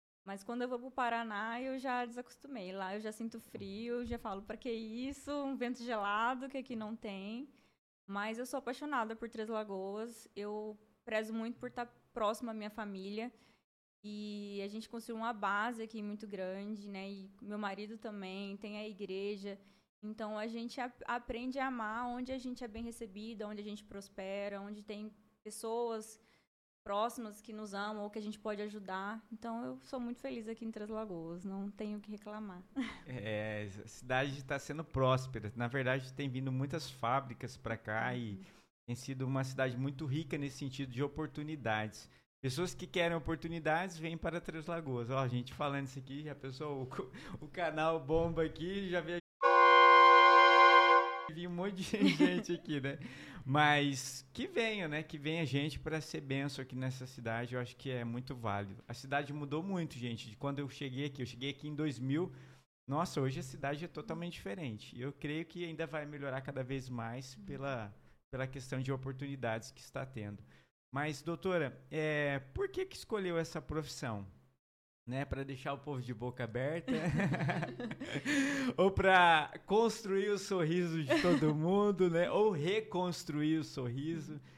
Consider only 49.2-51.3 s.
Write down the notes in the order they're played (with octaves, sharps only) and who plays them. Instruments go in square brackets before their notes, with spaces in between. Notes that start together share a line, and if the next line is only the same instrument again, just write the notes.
[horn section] F4 B4 C#5 G5 C6